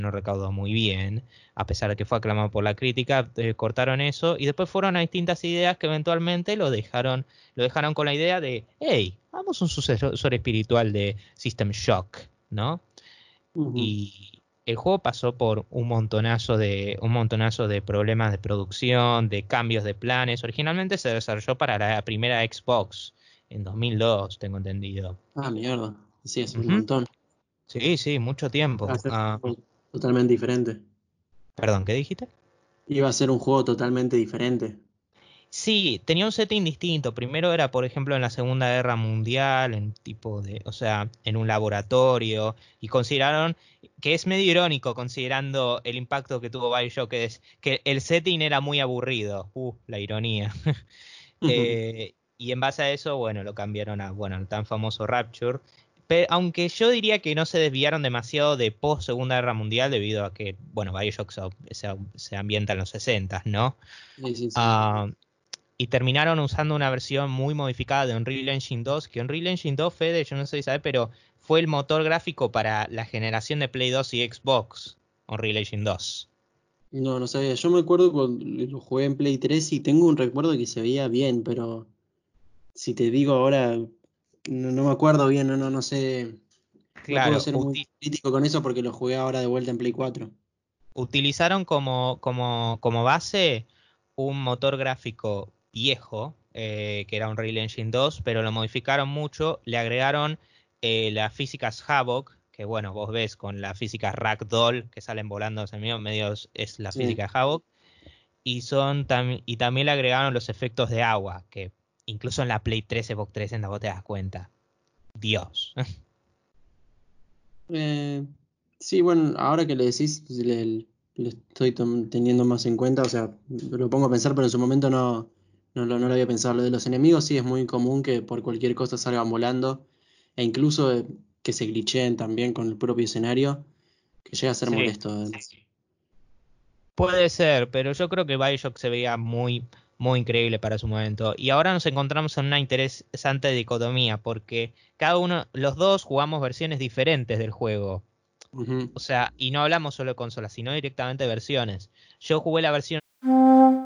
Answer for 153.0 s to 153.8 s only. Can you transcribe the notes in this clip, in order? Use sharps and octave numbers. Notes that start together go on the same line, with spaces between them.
C4